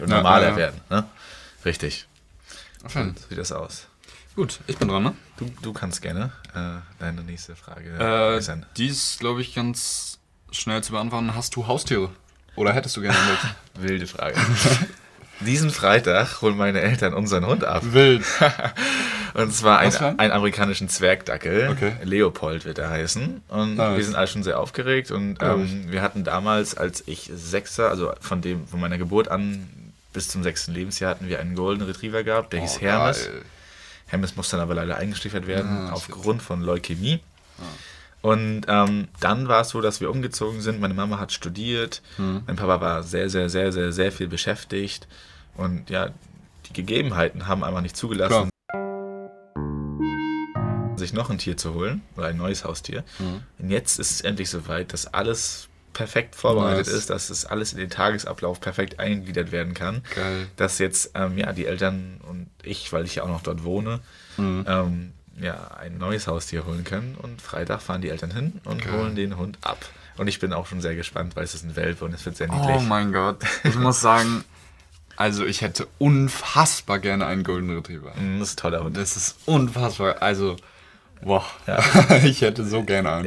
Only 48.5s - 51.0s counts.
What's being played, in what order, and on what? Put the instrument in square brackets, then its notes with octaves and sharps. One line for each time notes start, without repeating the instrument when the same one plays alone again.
[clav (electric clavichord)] G3 F5
D2
[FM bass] D#4
[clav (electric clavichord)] G#1 D#5 [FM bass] A#2